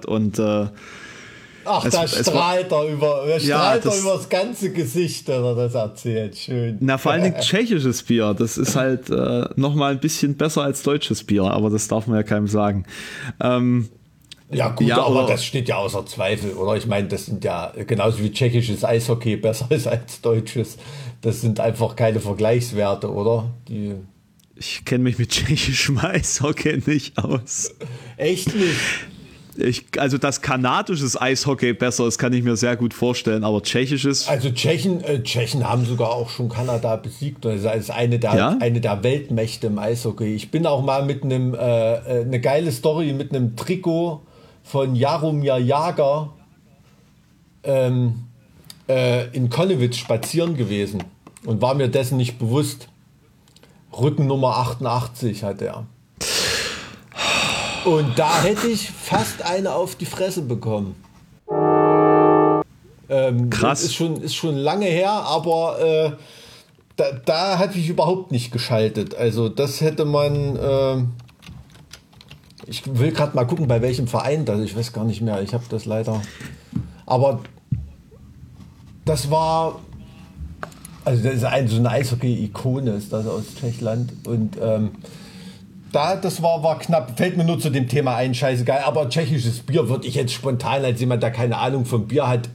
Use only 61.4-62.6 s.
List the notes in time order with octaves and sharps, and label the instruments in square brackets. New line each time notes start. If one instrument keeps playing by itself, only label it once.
[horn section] F#2 D#3 F#4 G#4 A4 D5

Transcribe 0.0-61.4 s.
und äh, Ach, Es- da es war- strahlt er über, er Ja, strahlt das- er über das ganze Gesicht, wenn er das erzählt. Schön. Na, vor allen Dingen tschechisches Bier. Das ist halt äh, nochmal ein bisschen besser als deutsches Bier, aber das darf man ja keinem sagen. Ähm, Ja, gut, Ja, aber das steht ja außer Zweifel, oder? Ich meine, das sind ja genauso wie tschechisches Eishockey besser ist als deutsches. Das sind einfach keine Vergleichswerte, oder? Die ich kenne mich mit tschechischem Eishockey nicht aus. echt nicht. Ich, also, dass kanadisches Eishockey besser ist, kann ich mir sehr gut vorstellen, aber tschechisches. Also Tschechen, äh, Tschechen haben sogar auch schon Kanada besiegt. Das ist eine der, Ja? eine der Weltmächte im Eishockey. Ich bin auch mal mit einem, äh, äh, eine geile Story mit einem Trikot von Jaromir Jager ähm, äh, in Konnewitz spazieren gewesen und war mir dessen nicht bewusst. Rückennummer 88 hat er. Und da hätte ich fast eine auf die Fresse bekommen.